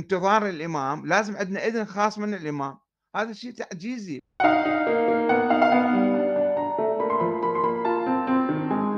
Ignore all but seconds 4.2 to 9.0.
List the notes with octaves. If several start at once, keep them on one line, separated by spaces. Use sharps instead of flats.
F#5
D#4 F5
D#4
A#3
A#3
B3 F#5
D#4 F5
F5
B3 F#5
G3
D4
D4
D4 A#5
A3
A#3 B5
C6
F3 B5
A#3 B5
C6
A#3 B5
F4 A5
C4
C4
D#3
G#3 G#5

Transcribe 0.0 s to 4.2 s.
انتظار الإمام لازم عندنا إذن خاص من الإمام. هذا شيء تعجيزي.